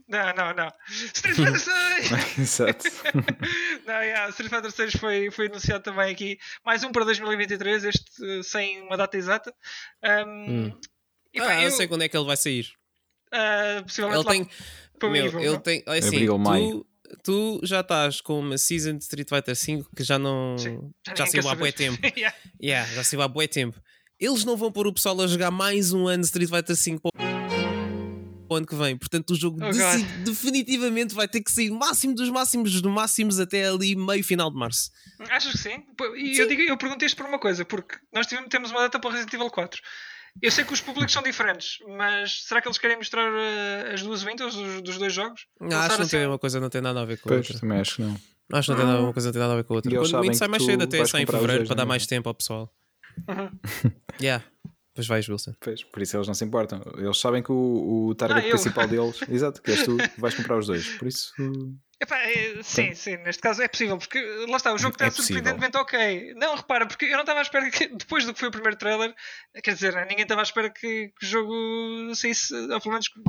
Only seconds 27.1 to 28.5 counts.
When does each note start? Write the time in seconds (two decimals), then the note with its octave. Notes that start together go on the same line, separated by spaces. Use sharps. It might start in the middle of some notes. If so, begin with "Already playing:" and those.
27.18 B2 F#3 G#4
27.49 F#2 F3 G#3 A#4